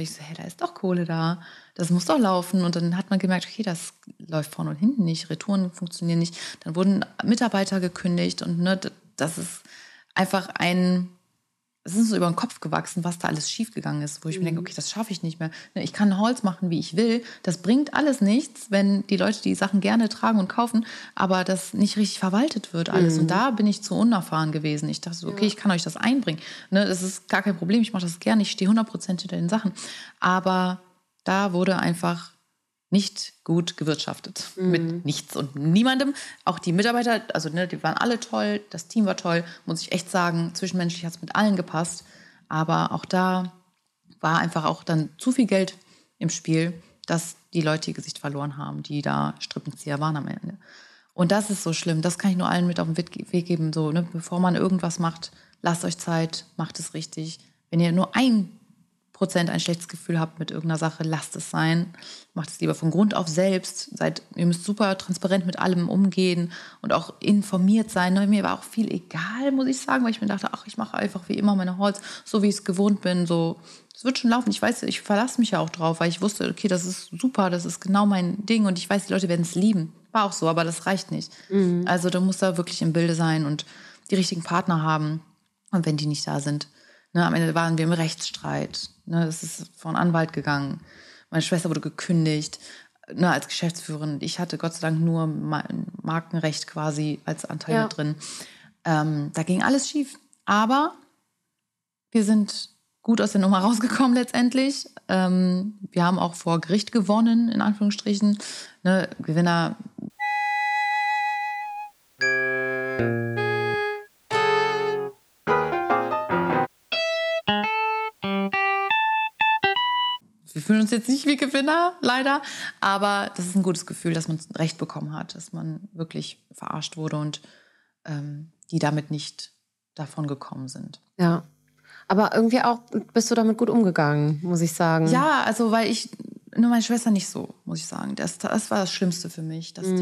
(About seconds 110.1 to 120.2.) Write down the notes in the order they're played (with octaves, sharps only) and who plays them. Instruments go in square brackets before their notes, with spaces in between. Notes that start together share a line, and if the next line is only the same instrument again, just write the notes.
[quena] G#5 [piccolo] B6
[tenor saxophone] C3 [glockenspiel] G#6 D7
[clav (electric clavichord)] A#2
[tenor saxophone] G#4
[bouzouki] C#3 F#3 G#4 [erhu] A4
[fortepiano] D#2 G#4 A#4 B4 B5 D#6
F4 G5
A#2 C4 G#4 F5 G#5 D6
D#5 A5
G#1 F2 F3
B2 D#3 B3 C4
[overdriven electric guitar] E5
[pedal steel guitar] G#3
A4
G3
G4
A5
A5
G4
B5